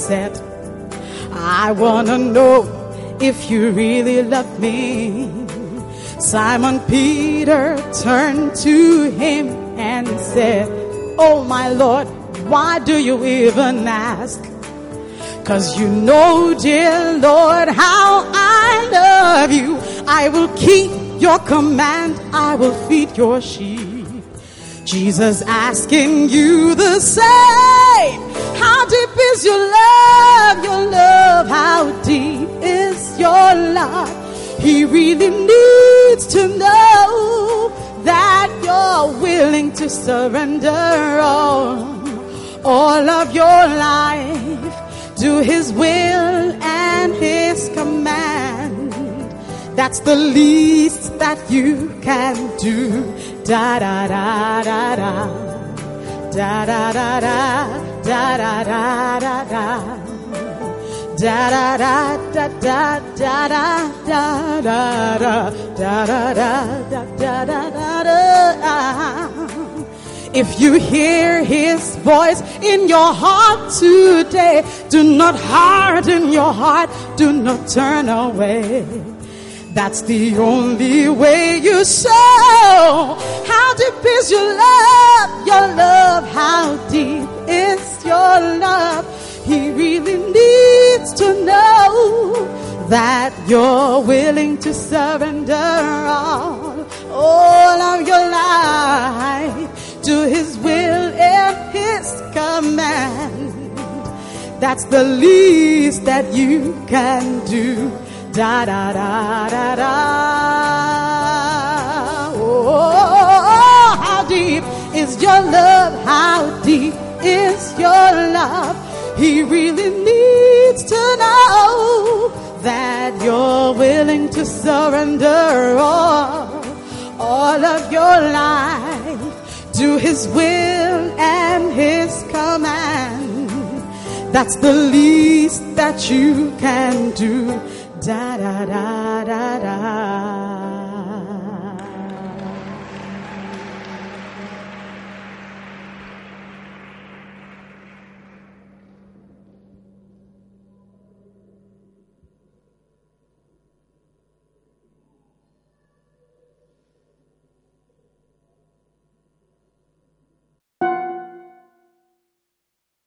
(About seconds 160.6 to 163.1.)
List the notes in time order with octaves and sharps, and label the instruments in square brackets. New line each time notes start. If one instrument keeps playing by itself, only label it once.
[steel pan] F4 F#5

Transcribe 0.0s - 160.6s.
said, I wanna know if you really love me. Simon Peter turned to him and said, Oh my Lord, why do you even ask? Cause you know, dear Lord, how I love you. I will keep your command. I will feed your sheep. Jesus asking you the same. How deep is your love? Your love, how deep is your love? He really needs to know that you're willing to surrender all, all of your life do his will and his command. That's the least that you can do. Da da da da da. Da da da da da da da da da. Da da da da da da da da da da da da da da da. If you hear his voice in your heart today, do not harden your heart, do not turn away. That's the only way you show how deep is your love, your love, how deep is your love. He really needs to know that you're willing to surrender all, all of your life to His will and His command. That's the least that you can do. Da da da da da. Oh, how deep is your love? How deep is your love? He really needs to know that you're willing to surrender all, all of your life to His will and His command. That's the least that you can do. Da da da da da.